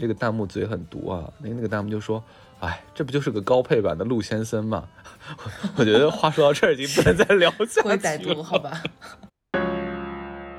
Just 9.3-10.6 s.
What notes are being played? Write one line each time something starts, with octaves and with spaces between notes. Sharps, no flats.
C#2 F3 F#3 C#5 F#6 G#6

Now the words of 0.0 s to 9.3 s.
这个弹幕嘴很毒啊，那那个弹幕就说：“哎，这不就是个高配版的陆先生吗？”我觉得话说到这儿已经不能再聊下去了， 歹毒，好吧？